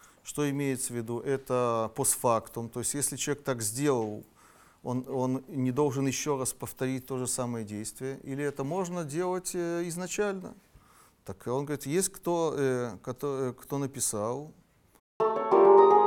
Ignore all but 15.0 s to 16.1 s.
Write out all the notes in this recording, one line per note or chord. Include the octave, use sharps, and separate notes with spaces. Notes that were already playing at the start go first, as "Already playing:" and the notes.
A3
C#5
G3 F4 A#4
G#3
A#5 D#6
G#4